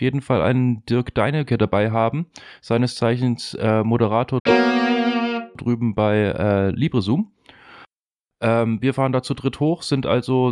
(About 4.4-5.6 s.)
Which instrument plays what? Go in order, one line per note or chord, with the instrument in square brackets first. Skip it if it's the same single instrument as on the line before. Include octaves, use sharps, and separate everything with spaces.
[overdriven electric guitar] A#3 [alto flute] B3 [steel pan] F#4 A#4 C#5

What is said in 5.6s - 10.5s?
drüben bei äh, LibreZoom. Ähm, wir fahren da zu dritt hoch, sind also